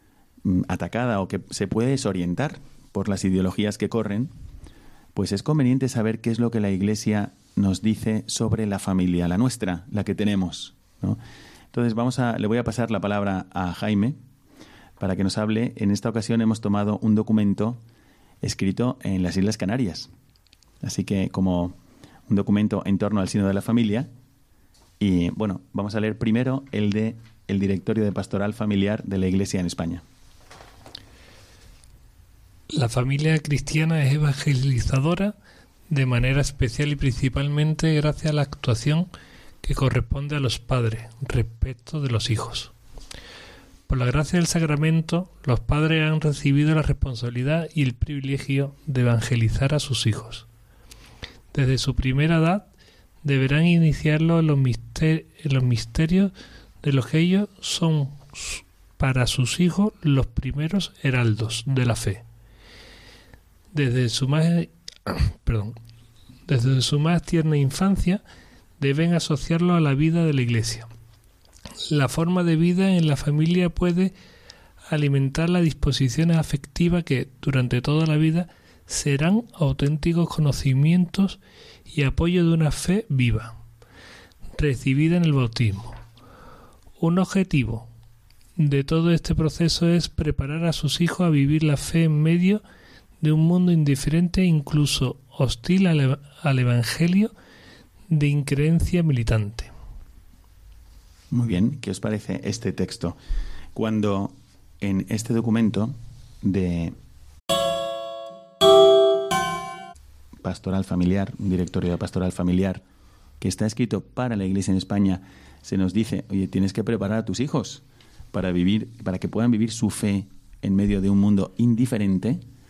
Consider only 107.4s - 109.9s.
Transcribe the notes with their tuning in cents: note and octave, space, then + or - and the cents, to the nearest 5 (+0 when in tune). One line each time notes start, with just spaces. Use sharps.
E4 +35 C#5 +0
E4 +0 G4 +0 C#6 +10
F4 +0 G5 -45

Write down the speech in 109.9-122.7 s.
pastoral familiar, un directorio de pastoral familiar, que está escrito para la Iglesia en España, se nos dice, oye, tienes que preparar a tus hijos para vivir, para que puedan vivir su fe en medio de un mundo indiferente.